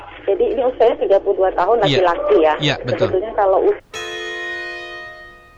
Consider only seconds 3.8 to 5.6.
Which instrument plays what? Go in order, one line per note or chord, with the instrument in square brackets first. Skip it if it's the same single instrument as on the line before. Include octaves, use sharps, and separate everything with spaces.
[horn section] F4 B4 [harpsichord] A4 G#5 [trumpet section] D#5